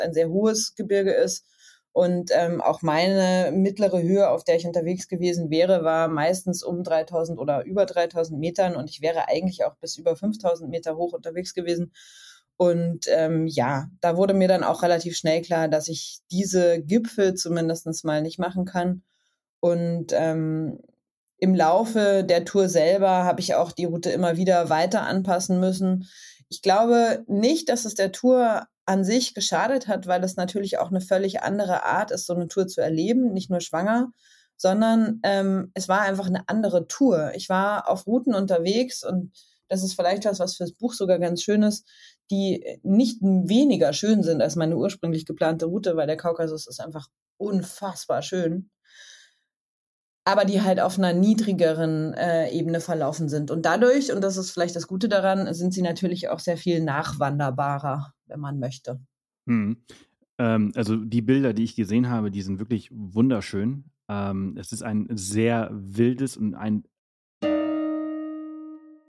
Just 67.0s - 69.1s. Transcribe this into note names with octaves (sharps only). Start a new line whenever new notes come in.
D#4 D5 E5 F5